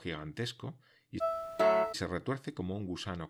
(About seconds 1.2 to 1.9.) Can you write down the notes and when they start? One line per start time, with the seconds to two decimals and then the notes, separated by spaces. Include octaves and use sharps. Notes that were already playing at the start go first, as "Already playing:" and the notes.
Already playing: E5
1.59 A2 F#3 A3 E5